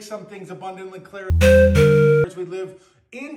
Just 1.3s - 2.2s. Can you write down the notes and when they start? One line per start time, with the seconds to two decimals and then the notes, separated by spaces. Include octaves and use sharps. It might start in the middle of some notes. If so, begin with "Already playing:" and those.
Already playing: E2
1.41 G3 C5
1.75 D3 A#4